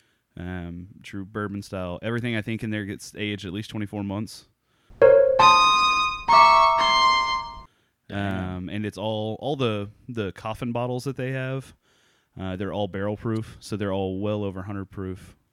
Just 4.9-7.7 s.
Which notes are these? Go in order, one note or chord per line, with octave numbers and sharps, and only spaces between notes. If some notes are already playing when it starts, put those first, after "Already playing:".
A#4 C5 C#5
A5 C6 D#6
E5 A#5 C#6 D6
C6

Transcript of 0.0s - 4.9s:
um, true bourbon style. Everything I think in there gets aged at least twenty four months.